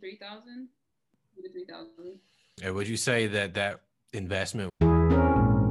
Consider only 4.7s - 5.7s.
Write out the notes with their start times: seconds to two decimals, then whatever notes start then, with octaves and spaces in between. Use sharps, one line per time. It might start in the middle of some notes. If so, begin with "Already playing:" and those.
4.81 E2 E3 E4 G#4
5.10 C4 C#4 A#4
5.36 A#1 G#2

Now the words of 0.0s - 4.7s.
3,000, to 3,000. And would you say that that investment